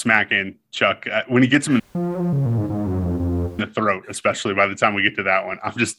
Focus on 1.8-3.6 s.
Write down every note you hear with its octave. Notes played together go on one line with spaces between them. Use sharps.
F3
F#3
F3
C#3
A#2
G#2
G#2
F#2
F2
F2